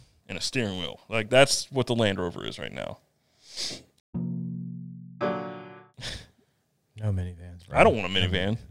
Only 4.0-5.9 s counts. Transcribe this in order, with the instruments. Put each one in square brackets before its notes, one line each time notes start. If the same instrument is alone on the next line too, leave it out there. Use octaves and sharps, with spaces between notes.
[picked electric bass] C3 F3 A#3
[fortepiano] A#2 D3 F#3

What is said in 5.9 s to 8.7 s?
no minivans. Bro. I don't want a minivan.